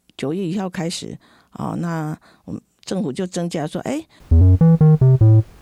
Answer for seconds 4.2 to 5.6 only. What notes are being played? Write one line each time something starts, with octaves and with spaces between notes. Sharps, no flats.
E2
F#2
E3
D#3
C3
A2